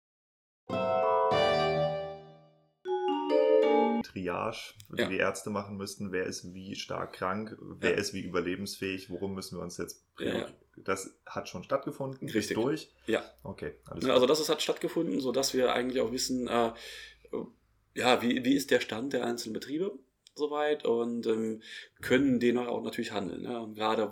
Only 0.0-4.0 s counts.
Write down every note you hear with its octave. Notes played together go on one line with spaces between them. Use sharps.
A#4 C5 E5 F#5
A4 B5 C#6
D#2 G4 D5 E5 F#5
F#4 G#5
D4 A#5
D#4 A4 C5 D5
A#3 D4 G4 A#4 G#5 A5